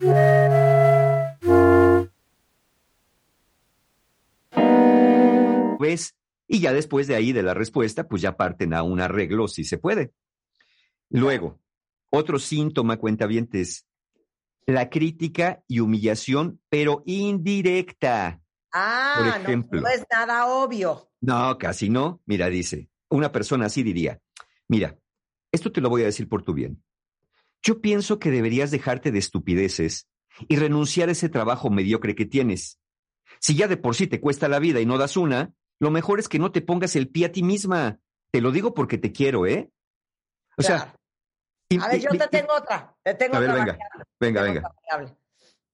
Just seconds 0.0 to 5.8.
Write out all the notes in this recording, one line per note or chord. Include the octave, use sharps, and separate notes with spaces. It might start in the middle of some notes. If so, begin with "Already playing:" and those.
C#3 F#4
D#5
E5
F#2 F4
G3 A#3 B3 D#4